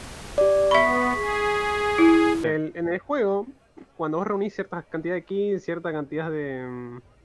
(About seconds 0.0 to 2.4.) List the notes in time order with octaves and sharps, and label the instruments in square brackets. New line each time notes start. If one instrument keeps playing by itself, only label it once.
[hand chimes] G4 D5
[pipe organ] B3 [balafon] E5 B5 [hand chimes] C#6 B6
[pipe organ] G#4
[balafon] E4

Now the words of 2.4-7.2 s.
El- en el juego, cuando vos reunís cierta cantidad de kills, cierta cantidad de,